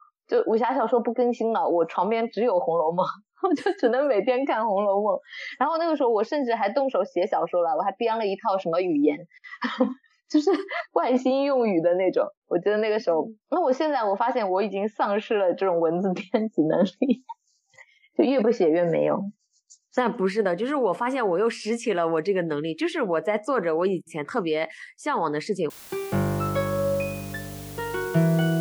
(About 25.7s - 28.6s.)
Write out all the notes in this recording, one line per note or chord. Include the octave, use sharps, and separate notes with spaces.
G4
G1
E6
C#5
D#7
A6
A#4
F#4
E3
F#5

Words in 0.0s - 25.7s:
就武侠小说不更新了，我床边只有《红楼梦》，我就只能每天看《红楼梦》。然后那个时候我甚至还动手写小说了，我还编了一套什么语言，就是外星用语的那种。我觉得那个时候，那我现在我发现我已经丧失了这种文字编辑能力，就越不写越没用。但不是的，就是我发现我又拾起了我这个能力，就是我在做着我以前特别向往的事情。